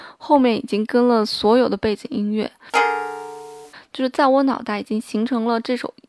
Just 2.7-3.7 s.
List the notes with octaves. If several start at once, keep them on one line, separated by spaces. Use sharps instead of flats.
D3 G#4 A#4